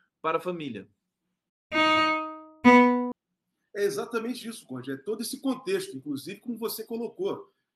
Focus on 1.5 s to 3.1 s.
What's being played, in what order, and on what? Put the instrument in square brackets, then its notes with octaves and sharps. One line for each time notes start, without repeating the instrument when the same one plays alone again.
[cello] D#4
B3